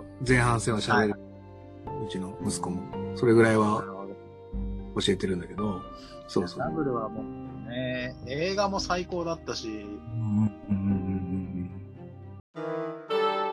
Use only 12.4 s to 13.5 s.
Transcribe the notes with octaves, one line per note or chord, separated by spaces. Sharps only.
D#3 E3
F#3 G3 D4 A4